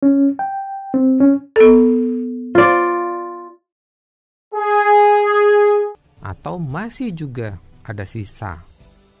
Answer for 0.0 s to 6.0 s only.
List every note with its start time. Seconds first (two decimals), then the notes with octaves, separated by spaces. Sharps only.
0.03 C#4
0.39 G5
0.94 C4
1.20 C#4
1.56 B3 A4
2.55 F4 D5
4.55 G#4